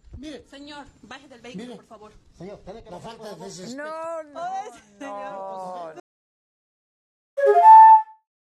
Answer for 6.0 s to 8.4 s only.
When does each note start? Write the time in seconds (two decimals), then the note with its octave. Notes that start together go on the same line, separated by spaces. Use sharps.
7.38 C#5
7.46 G#4
7.54 F5
7.62 A5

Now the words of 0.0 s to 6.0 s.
Mire, Señor, baje del vehículo, Mire. por favor. la falta de respeto. No, no, no. señor.